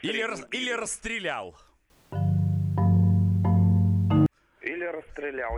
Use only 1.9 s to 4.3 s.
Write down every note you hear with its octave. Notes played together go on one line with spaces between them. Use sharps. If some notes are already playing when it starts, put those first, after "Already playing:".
G2 D3 F3
G2 F3 A3
G2 F3 A3
D3 A3 D#4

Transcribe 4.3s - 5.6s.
Или расстрелял.